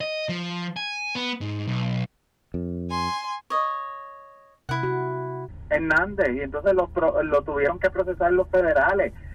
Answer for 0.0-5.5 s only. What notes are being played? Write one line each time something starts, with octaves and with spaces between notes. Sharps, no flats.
D#5
F3
G#5
B3
G#2
B1
F2
G#5 C6
C#5 D#5
C3 E4 F#5
F#4